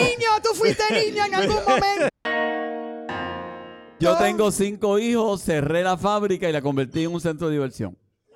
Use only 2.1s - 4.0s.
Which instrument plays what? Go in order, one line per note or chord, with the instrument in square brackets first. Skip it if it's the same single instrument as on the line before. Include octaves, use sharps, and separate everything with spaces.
[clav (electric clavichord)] A#3 D#4 F#5 [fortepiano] C#6
[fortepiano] F2